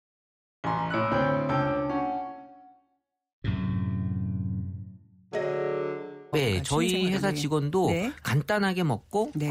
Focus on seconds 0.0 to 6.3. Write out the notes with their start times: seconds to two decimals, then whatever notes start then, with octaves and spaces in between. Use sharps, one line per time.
0.64 A1 G#5 A#5 C6
0.90 A2 C#5 B5 E6 F#6
1.11 D2 C4 G5
1.49 C#2 D4 C#5 G5 A5 E6
1.89 C#4 F#5
3.44 F#2 A2 C3
5.33 D3 F#3 G#4 D#5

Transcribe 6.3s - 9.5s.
네, 아, 저희. 회사 직원도 네. 간단하게 먹고 네.